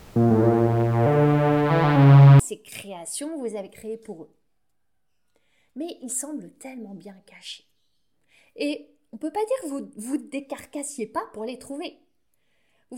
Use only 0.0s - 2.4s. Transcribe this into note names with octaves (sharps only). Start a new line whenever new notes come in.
A#2
A2
A#2
D3
E3
D3
C#3